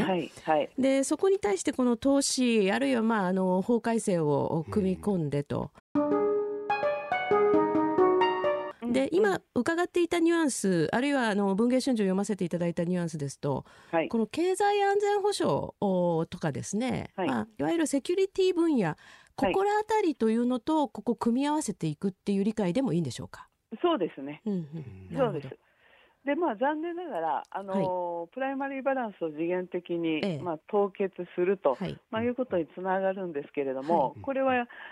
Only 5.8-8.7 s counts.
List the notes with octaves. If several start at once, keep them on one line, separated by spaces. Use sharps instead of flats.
D4
G#4
G#5
D5
F#5
G#4
D#4
D#4
F#4
A#5
D5